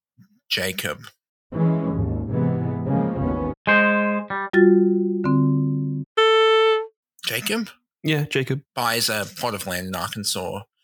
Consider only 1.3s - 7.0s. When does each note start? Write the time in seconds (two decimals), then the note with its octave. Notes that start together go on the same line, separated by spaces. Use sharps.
1.53 E3 G#3 C#4
1.93 G#1 D#2
2.29 G#2 C3 E3 G#3 B3
2.86 C#3 F3 G#3 A#3
3.20 G#1 D#2 B3 C#4
3.67 G#3 C5
4.30 G3
4.53 G3 F4 F#4 A6
5.24 D3 C4
6.18 A4